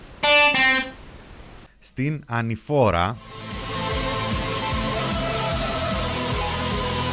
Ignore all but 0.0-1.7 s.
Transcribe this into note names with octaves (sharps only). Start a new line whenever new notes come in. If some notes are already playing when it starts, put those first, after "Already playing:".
D4
C4